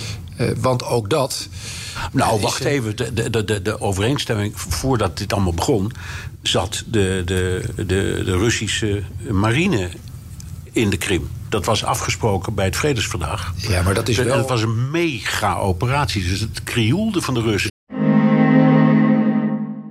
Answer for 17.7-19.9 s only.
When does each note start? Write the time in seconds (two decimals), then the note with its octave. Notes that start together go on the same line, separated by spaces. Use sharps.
17.93 D#3 G#3 A3 C4